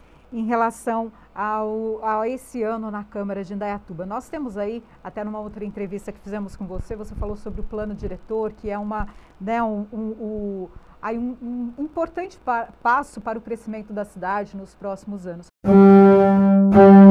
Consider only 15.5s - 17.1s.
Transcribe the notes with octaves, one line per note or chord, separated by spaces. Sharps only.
G3
G3